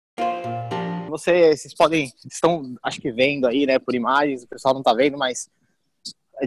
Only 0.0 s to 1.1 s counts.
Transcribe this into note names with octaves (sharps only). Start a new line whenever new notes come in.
A#3 F4 C5
A#2
F3 D4 G4 A#4